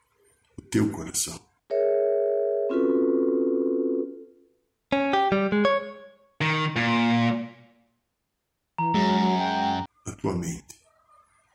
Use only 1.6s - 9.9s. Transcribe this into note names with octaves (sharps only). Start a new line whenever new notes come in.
G#4 A#4 C#5 E5
C4 C#4 F4 F#4 A4 B4
C#4
G4
G3
G#3
C#5
D#3
A#2
E3 A#5
F#2 F#3 G#3
F#3
G5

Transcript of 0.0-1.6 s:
o teu coração,